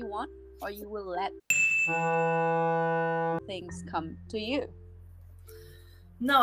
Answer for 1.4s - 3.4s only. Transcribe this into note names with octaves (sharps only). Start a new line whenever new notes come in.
E7
E3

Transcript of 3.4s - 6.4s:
things come to you No,